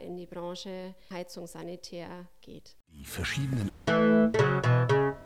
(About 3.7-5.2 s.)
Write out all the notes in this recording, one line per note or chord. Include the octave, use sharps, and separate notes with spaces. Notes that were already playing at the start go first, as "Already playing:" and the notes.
E3 A3
A3
C#3 F#3
B2 E3
C#3